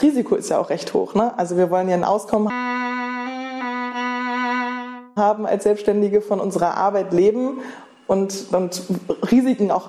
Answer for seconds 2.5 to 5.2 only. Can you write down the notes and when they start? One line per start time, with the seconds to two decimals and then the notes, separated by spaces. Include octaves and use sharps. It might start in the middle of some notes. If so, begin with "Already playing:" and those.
Already playing: B3
3.26 C4
3.61 B3
3.94 B3